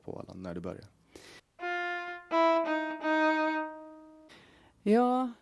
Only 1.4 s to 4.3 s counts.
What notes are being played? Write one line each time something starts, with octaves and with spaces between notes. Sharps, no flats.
F4
E4
D#4
D#4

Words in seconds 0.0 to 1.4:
på Åland när du började?